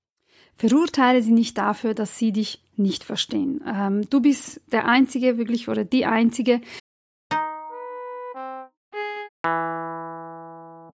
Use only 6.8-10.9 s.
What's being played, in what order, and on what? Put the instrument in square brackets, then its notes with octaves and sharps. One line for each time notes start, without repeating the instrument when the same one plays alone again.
[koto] D#4
[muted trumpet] B4
C4
[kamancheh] G#4
[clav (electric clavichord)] E3